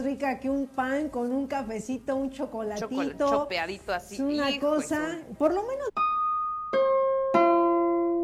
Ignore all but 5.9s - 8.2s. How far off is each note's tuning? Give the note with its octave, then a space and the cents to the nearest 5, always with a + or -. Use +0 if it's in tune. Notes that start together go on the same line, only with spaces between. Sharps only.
D#6 -10
C5 +40
F4 -40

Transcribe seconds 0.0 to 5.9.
rica que un pan con un cafecito, un chocolatito. Chocolate chopeadito así, Es una hijo cosa, por lo menos